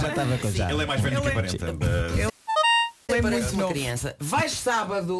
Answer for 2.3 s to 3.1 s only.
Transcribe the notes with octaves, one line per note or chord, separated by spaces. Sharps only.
A5
D#5
A#5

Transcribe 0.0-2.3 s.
já estava coisado. Ele é mais velho do que aparenta. Ele